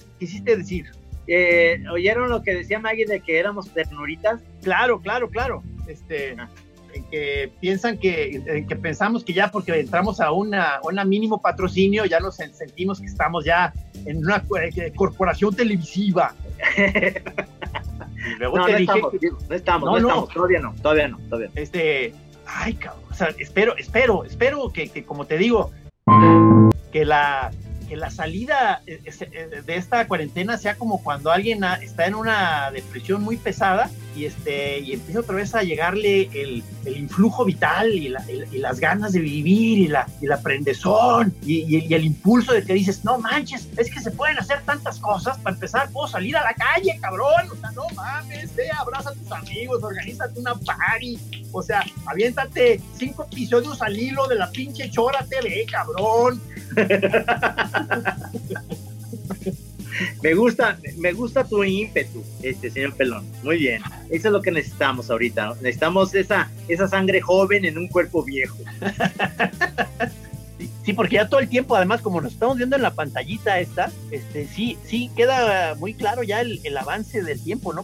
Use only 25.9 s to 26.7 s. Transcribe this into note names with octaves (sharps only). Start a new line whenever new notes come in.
A2 C6
E3
E3
A2